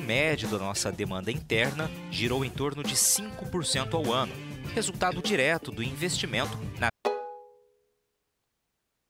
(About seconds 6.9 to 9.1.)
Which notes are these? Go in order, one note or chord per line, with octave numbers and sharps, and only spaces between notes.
G#4 B4 G#5